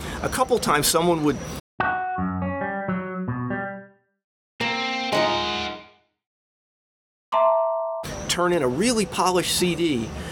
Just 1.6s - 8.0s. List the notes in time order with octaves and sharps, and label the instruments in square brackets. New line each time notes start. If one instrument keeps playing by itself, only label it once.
[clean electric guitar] F#4
F#2
C#4
G3
F#3
B2
G3
[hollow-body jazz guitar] A#3 [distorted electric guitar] C4
[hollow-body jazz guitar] G#3 D#4 F4 [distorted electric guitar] A#4 F#5
[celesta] E5 A5 A#5 C6 D6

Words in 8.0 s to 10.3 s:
turn in a really polished CD,